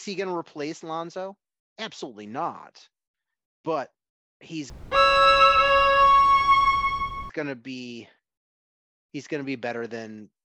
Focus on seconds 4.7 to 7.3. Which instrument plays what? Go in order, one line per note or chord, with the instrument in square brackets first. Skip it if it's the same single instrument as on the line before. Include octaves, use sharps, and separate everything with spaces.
[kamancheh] C#5 E6
C#5
C#6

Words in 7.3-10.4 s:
going to be he's going to be better than